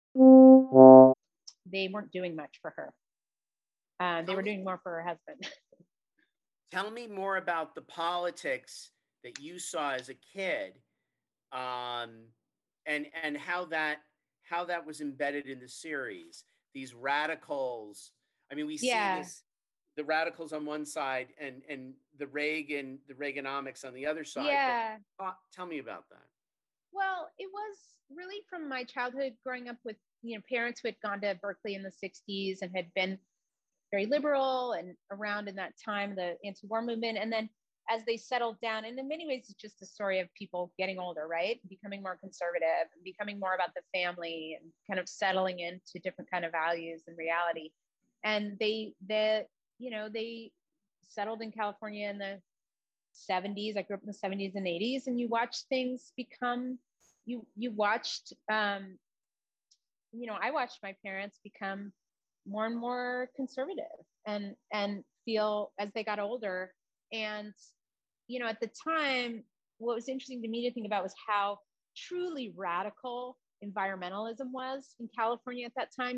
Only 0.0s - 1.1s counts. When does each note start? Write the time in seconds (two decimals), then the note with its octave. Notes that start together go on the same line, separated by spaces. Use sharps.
0.18 C4
0.74 C3